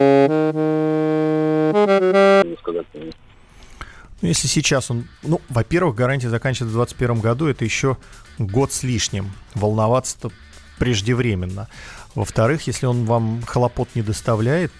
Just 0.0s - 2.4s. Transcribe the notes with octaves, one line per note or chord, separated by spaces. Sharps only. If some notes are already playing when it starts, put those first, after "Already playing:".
Already playing: C#3
D#3
D#3
G#3
G3
F#3
G3